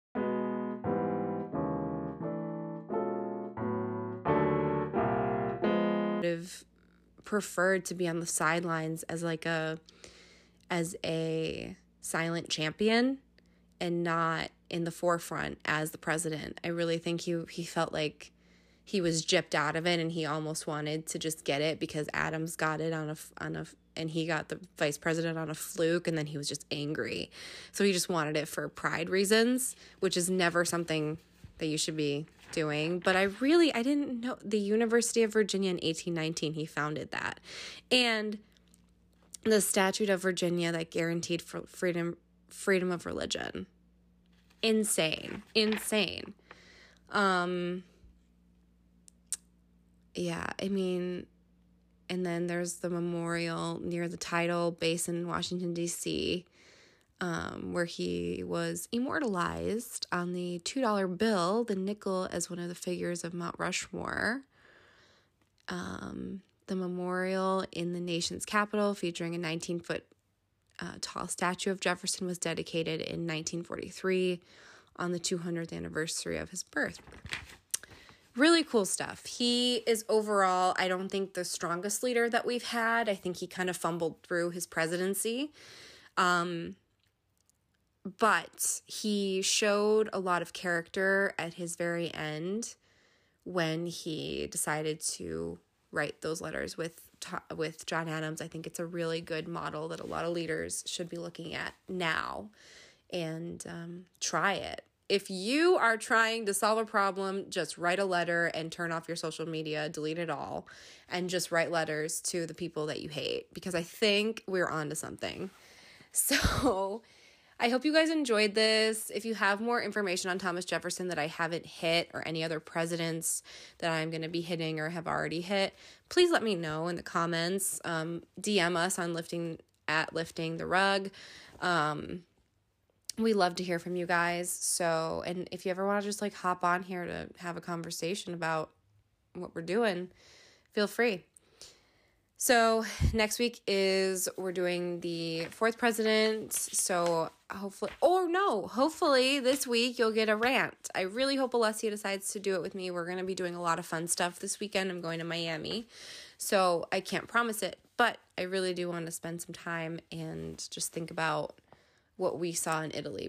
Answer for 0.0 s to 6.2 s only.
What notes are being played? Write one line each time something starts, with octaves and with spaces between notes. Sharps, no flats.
B2 G#3 B3
G#2 E3 G3 B3
D#2 C#3 E3 G#3 C#4
E3 A3 D4
B2 G#3 C#4 F4 A4
A2 F#3 B3
D#2 D3 F#3 A3 D4
C2 A#2 G3
F3 G#3 B3